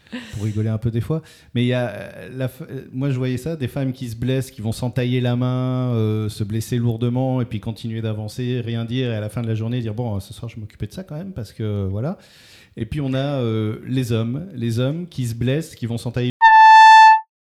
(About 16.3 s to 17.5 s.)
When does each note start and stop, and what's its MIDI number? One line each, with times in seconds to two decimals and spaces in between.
16.44 17.13 81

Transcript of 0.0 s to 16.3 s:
pour rigoler un peu des fois. Mais il y a, la, moi, je voyais ça, des femmes qui se blessent, qui vont s'entailler la main, se blesser lourdement, et puis continuer d'avancer, rien dire, et à la fin de la journée dire bon, ce soir, je m'occupais de ça quand même, parce que voilà. Et puis on a euh, les hommes, les hommes qui se blessent, qui vont s'entailler